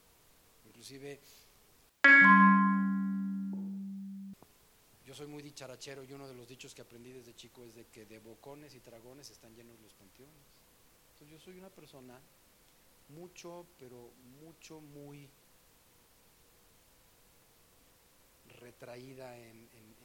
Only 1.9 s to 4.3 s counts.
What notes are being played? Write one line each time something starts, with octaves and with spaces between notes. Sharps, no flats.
C#4
G3 C6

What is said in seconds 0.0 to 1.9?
inclusive